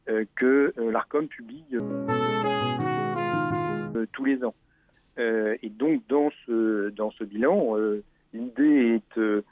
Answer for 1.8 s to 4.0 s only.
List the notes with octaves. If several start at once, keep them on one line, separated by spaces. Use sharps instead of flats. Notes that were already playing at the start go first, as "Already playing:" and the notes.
Already playing: B2 G#3 C#4
C#4
B2 A4
G#3
C#4 G#4
B2
D#3 F#4
G#3
G#3 F4
D#3
D#3 F4
G#3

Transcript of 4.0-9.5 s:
tous les ans. et donc dans ce dans ce bilan, l'idée est